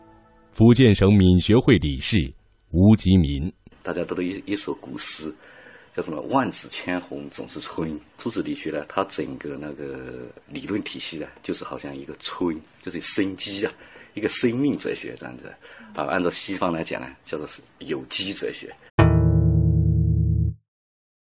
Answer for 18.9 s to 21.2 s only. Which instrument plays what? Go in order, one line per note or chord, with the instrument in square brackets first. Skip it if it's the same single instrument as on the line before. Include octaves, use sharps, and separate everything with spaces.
[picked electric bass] D#2 A2 D#3 E3